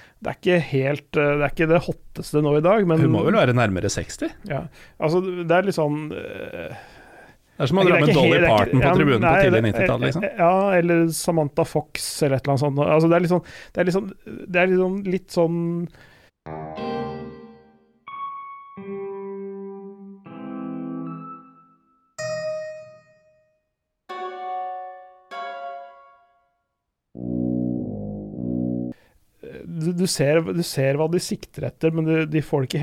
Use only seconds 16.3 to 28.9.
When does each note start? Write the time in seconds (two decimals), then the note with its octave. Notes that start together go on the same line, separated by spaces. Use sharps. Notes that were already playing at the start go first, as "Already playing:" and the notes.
16.46 D#2
16.77 C#3 A3 A#3 G4 C5
18.08 C#6
18.77 G3
20.26 E3 G#3 C4
21.07 E6
22.19 D#5
24.09 F#4 C#5 D5 F#5
25.31 C#5 F5 B5 C#6
27.15 B1
27.74 G#1
28.33 B1